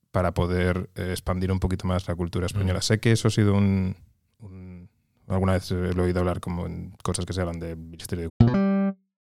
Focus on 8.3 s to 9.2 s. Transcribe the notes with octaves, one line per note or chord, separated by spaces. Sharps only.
A#2
B2
G3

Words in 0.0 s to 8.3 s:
para poder eh, expandir un poquito más la cultura española. Mm. Sé que eso ha sido un, un- alguna vez lo he oído hablar como en cosas que se hablan de Ministerio de